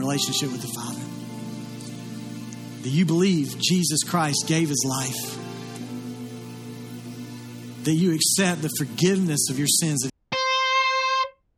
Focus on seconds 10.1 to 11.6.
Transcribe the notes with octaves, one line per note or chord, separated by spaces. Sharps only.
C5